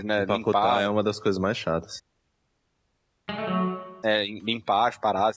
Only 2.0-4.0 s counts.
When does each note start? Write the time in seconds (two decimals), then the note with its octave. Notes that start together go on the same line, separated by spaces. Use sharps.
3.29 G#3
3.38 A3
3.47 F#3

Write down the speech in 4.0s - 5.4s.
é, limpar as paradas.